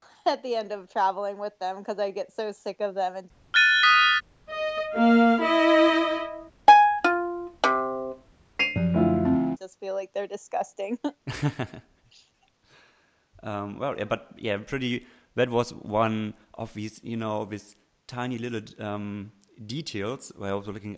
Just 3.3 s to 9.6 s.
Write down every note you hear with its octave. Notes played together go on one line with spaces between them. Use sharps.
F6 F#6 A6 D#7
D#6 F#6 B6
D#5
A#3 F5
E4 D#5
G#5
F4
C3
C7 D#7 F7
F#2 F3
D2 E4 F4
C4